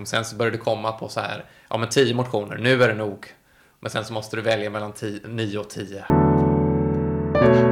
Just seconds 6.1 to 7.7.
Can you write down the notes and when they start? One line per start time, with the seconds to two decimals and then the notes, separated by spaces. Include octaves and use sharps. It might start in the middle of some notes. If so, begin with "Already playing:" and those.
Already playing: E2 D3 F#3 A3 A4
7.35 D5
7.41 B2 A3 C#5